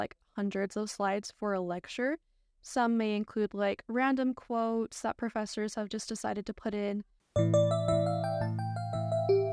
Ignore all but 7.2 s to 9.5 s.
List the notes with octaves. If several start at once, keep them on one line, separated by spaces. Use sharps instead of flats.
A2 E3 D5
D5
E5
A2 E3 E5
F5
G5
A2 E3 A5
G5
F5
A2 E3 E5
E5
G4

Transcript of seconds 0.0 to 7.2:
like hundreds of slides for a lecture. Some may include like random quotes that professors have just decided to put in.